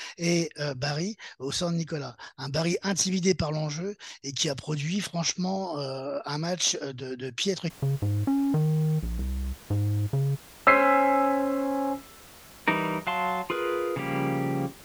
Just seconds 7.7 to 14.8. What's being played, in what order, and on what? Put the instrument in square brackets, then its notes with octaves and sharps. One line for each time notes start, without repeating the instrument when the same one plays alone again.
[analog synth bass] C#3
G#2
C#4
D#3
A#1
C2
G#2
C#3
[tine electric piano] C#4 C5 G#5 [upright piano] E6 B6 C7
[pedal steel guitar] E3 G3 D#4 A#4
F#3 F5 A5 C6
F4 G#4 A#4 B4
C#3 F3 G3 A#3 G4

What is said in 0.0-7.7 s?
et euh, Barry au San Nicolas. Un Barry intimidé par l'enjeu et qui a produit franchement un match de, de piètre